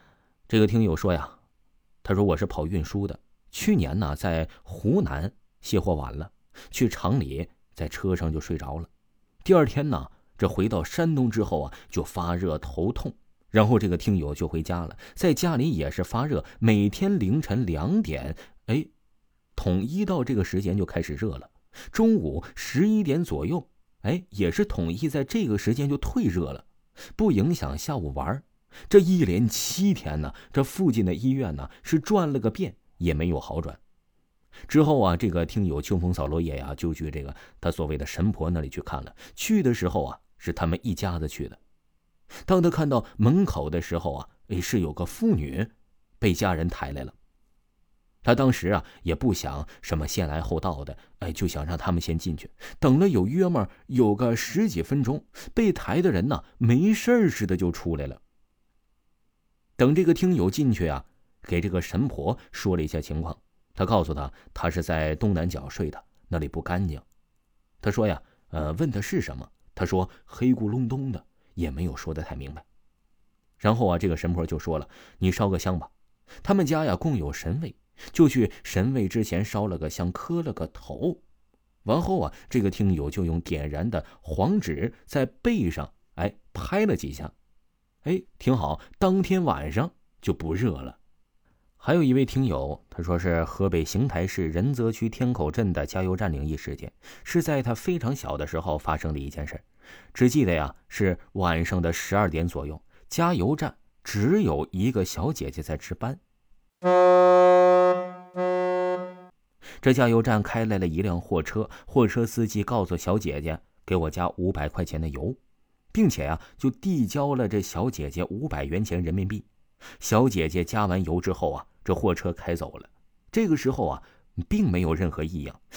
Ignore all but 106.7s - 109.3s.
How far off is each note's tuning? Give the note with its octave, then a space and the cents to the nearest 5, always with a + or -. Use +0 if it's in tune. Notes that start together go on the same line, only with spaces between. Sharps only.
F#3 -40
F#3 -35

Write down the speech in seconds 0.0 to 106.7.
这个听友说呀，他说我是跑运输的，去年呢在湖南卸货晚了，去厂里在车上就睡着了。第二天呢，这回到山东之后啊，就发热头痛，然后这个听友就回家了，在家里也是发热，每天凌晨两点，哎，统一到这个时间就开始热了，中午十一点左右，哎，也是统一在这个时间就退热了。不影响下午玩这一连七天呢，这附近的医院呢是转了个遍也没有好转。之后啊，这个听友秋风扫落叶呀，就去这个他所谓的神婆那里去看了。去的时候啊，是他们一家子去的。当他看到门口的时候啊，哎，是有个妇女被家人抬来了。他当时啊也不想什么先来后到的，哎，就想让他们先进去。等了有约么有个十几分钟，被抬的人呢没事似的就出来了。等这个听友进去啊，给这个神婆说了一下情况，他告诉他他是在东南角睡的，那里不干净。他说呀，呃，问他是什么，他说黑咕隆咚的，也没有说的太明白。然后啊，这个神婆就说了，你烧个香吧，他们家呀供有神位。就去神位之前烧了个香，磕了个头，完后啊，这个听友就用点燃的黄纸在背上哎拍了几下，哎，挺好，当天晚上就不热了。还有一位听友，他说是河北邢台市仁泽区天口镇的加油站灵异事件，是在他非常小的时候发生的一件事，只记得呀是晚上的十二点左右，加油站只有一个小姐姐在值班。